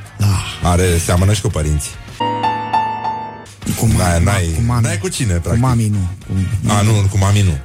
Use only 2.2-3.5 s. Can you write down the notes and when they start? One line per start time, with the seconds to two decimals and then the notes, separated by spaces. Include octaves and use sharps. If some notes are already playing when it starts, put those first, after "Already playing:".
Already playing: A2 B3 D4 A#5
2.43 A5
2.73 A5
3.04 A5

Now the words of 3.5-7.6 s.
Cu, ma- N-ai, n-ai, cu mami. n-ai cu cine, Cu practic. mami nu. Cu, A, nu, cu mami nu.